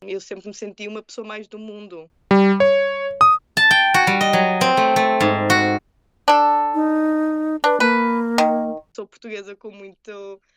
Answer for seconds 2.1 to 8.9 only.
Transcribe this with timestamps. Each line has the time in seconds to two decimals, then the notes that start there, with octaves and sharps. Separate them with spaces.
2.31 G3
2.60 C#5
3.21 D#6
3.57 A5
3.71 G5
3.94 F#4
4.07 G3
4.21 D#5
4.33 F#3
4.61 C4
4.77 A3
4.96 A3
5.21 G#2
5.50 F#4
6.28 D4 A4
6.74 D#4
7.64 D4 B4
7.80 A#3 B4
8.38 D#3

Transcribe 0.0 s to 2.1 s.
Eu sempre me senti uma pessoa mais do mundo.